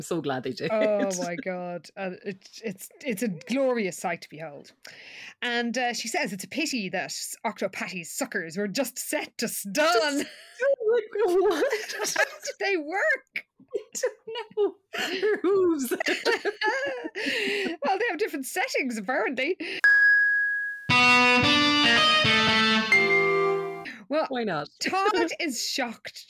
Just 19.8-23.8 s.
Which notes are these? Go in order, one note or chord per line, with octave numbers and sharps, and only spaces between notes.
G#6
B3
D4
A#3
D#5
A3
A3
E3 F4 G4 C7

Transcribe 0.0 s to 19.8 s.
so glad they did. Oh my god, uh, it's it's it's a glorious sight to behold. And uh, she says it's a pity that Octopatty's suckers were just set to stun. like, what? How did they work? No, her hooves. well, they have different settings apparently.